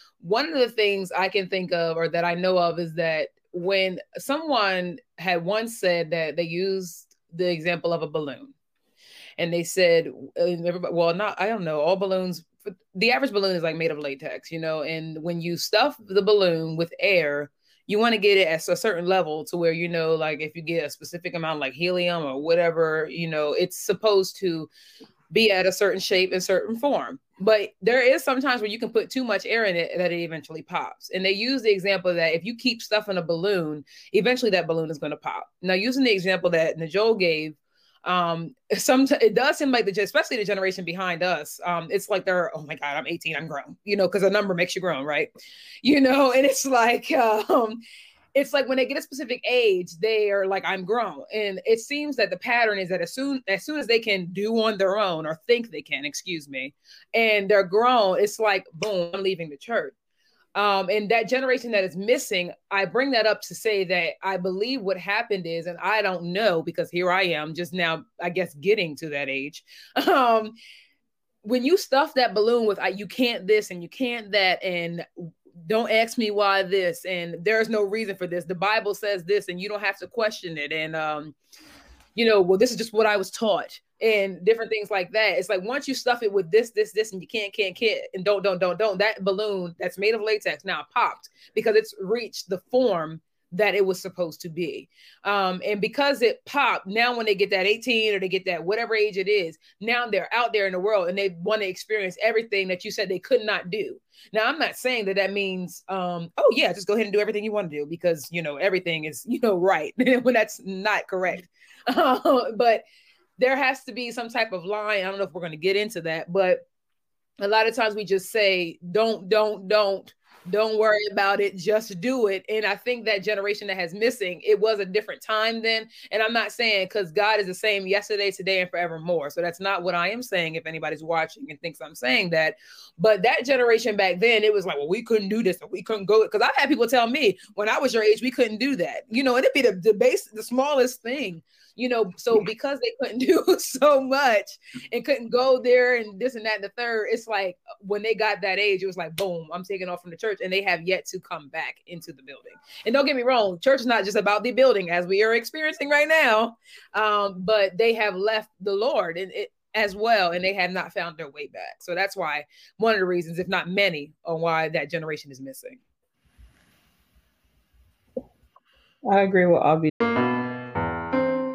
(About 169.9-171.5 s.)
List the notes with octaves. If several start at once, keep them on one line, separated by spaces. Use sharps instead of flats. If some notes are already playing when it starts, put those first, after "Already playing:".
A#3
B2
E2
C4